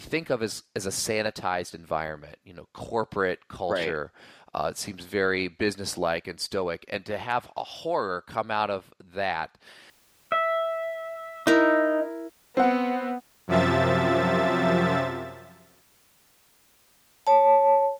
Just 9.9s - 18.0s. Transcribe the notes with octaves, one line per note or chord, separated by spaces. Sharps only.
E5
D#4 E4 A#4
B3 C4 F#5
F#2 C3 F3 E5 A6
C#5 A5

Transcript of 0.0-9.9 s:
think of as as a sanitized environment. You know, corporate culture. Uh, it seems very businesslike and stoic, and to have a horror come out of that,